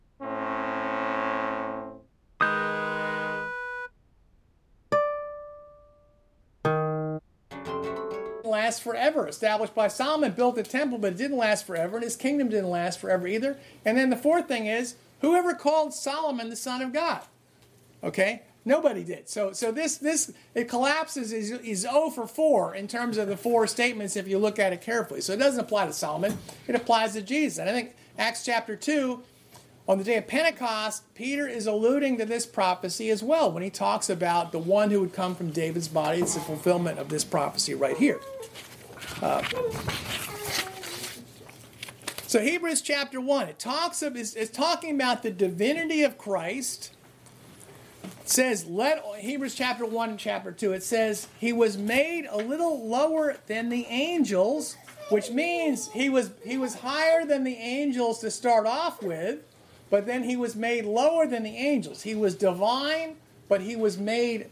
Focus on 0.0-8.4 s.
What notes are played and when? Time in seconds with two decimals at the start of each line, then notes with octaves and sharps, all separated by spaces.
0.22 A2 C4 C#4
2.41 D#3 G#3 B4 D#6 G6
4.92 D5
6.65 D#3
7.51 C#3 F#3 D4
7.65 F2 C3 C4 C6
7.82 F#3 A3 C4 F#4 E5
7.96 B5
8.11 G3 C#5
8.26 E4